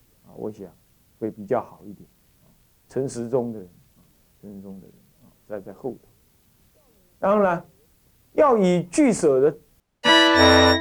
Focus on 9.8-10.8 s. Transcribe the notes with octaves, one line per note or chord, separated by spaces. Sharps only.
E4 B4 D5 A5 B5
F2 A#6